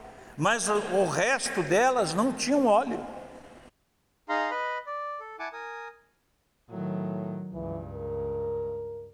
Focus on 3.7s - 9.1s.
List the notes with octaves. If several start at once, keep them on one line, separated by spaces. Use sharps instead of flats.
D#4 G#4 F5 A#5 C6
B4 D#5 B5
D5
A4
E4 F#5 G#5 A5 D6
A#4 G#5 D#6
A2 D#3 F#3
C#2 G2 E3
A#4